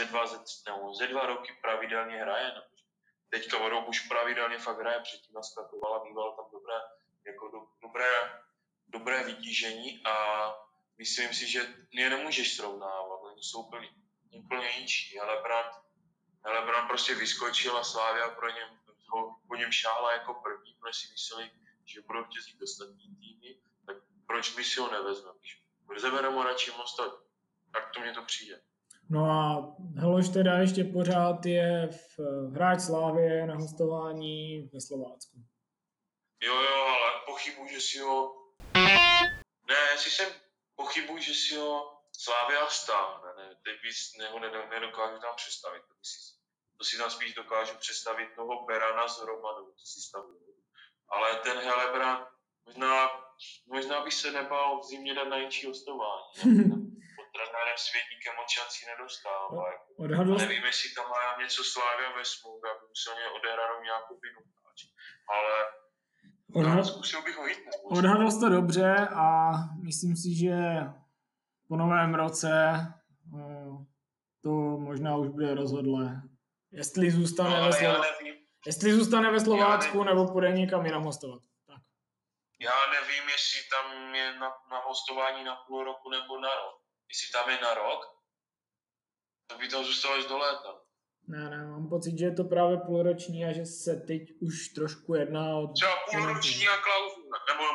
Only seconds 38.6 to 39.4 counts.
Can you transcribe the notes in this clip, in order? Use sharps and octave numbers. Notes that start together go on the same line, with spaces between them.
F#3
G3
F4